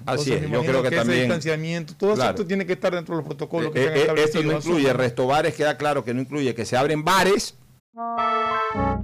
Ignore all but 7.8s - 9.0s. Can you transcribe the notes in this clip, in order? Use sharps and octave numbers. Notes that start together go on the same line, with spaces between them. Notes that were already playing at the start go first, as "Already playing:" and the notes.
A#3
A4 E5 F5 A#5 D6
C6 C#6 G6
B1 F#2 G#3 C#4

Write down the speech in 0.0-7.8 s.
Así Entonces, es, yo creo que ese también- distanciamiento, todo claro. esto tiene que estar dentro de los protocolos que Eh, se han eh, esto no incluye restobares, queda claro que no incluye que se abren bares